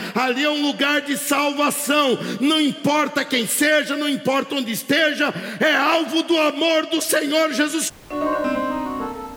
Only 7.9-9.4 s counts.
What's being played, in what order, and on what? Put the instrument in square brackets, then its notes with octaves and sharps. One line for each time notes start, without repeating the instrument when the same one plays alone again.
[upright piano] D4 [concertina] F#4
[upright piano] D#4 [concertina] C5
[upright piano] D4
[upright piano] C4 [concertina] C5
[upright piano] C4 [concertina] C5
[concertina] D#4
F#4
[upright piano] A#3 [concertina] A4
[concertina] A4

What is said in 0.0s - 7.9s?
Ali é um lugar de salvação. Não importa quem seja, não importa onde esteja, é alvo do amor do Senhor Jesus